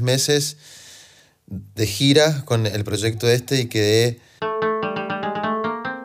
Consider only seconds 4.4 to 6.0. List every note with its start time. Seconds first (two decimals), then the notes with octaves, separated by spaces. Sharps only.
4.42 A3
4.62 A3
4.83 G3
4.96 G3
5.10 G3
5.23 G#3
5.35 G#3
5.43 A3
5.64 A#3
5.85 C4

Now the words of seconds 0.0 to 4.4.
meses de gira con el proyecto este y quedé